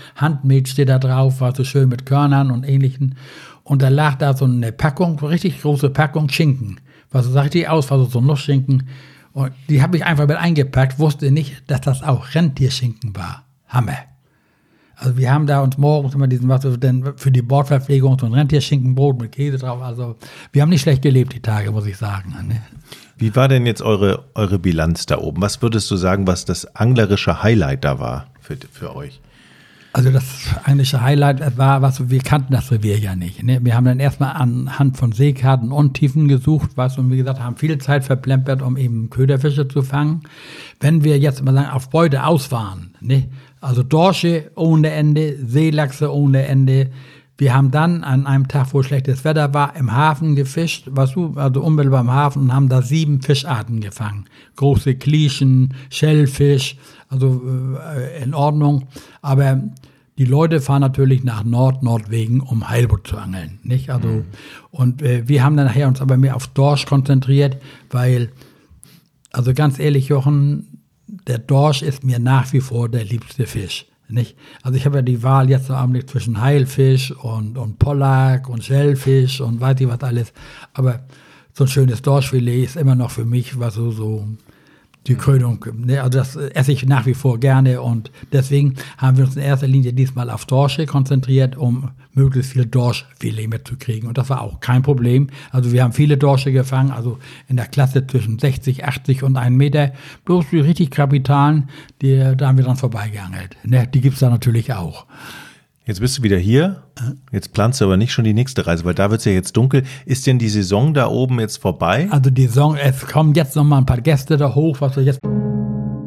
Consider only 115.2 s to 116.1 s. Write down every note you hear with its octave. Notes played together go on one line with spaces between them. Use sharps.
D2 C3 G#3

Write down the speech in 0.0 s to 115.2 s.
Handmade steht da drauf, war so schön mit Körnern und ähnlichen. Und da lag da so eine Packung, richtig große Packung Schinken. Was so sah richtig aus, war so, so Nussschinken. Und die habe ich einfach mit eingepackt, wusste nicht, dass das auch Rentierschinken war. Hammer. Also wir haben da uns morgens immer diesen, was denn für die Bordverpflegung so ein Rentierschinkenbrot mit Käse drauf. Also wir haben nicht schlecht gelebt die Tage, muss ich sagen. Ne? Wie war denn jetzt eure, eure Bilanz da oben? Was würdest du sagen, was das anglerische Highlight da war für, für euch? Also das eigentliche Highlight war, was wir kannten das Revier ja nicht. Ne? Wir haben dann erstmal anhand von Seekarten und Tiefen gesucht, was und wie gesagt, haben viel Zeit verplempert, um eben Köderfische zu fangen. Wenn wir jetzt mal sagen, auf Beute aus waren, ne? also Dorsche ohne Ende, Seelachse ohne Ende. Wir haben dann an einem Tag, wo schlechtes Wetter war, im Hafen gefischt, was du, also unmittelbar im Hafen und haben da sieben Fischarten gefangen. Große Klieschen, Schellfisch, also äh, in Ordnung. Aber die Leute fahren natürlich nach Nord, Nordwegen, um Heilbutt zu angeln, nicht? Also, und äh, wir haben dann nachher uns aber mehr auf Dorsch konzentriert, weil, also ganz ehrlich, Jochen, der Dorsch ist mir nach wie vor der liebste Fisch. Nicht? Also ich habe ja die Wahl jetzt im Augenblick zwischen Heilfisch und, und Pollack und Schellfisch und weiß ich was alles. Aber so ein schönes Dorschfilet ist immer noch für mich was so, so die Krönung. Ne? Also das esse ich nach wie vor gerne und deswegen haben wir uns in erster Linie diesmal auf Dorsche konzentriert, um möglichst viel Dorschfilet mitzukriegen. Und das war auch kein Problem. Also wir haben viele Dorsche gefangen, also in der Klasse zwischen 60, 80 und 1 Meter. Bloß die richtig kapitalen, die, da haben wir dran vorbeigeangelt. Ne? Die gibt's da natürlich auch. Jetzt bist du wieder hier. Jetzt planst du aber nicht schon die nächste Reise, weil da wird es ja jetzt dunkel. Ist denn die Saison da oben jetzt vorbei? Also die Saison, es kommen jetzt noch mal ein paar Gäste da hoch, was jetzt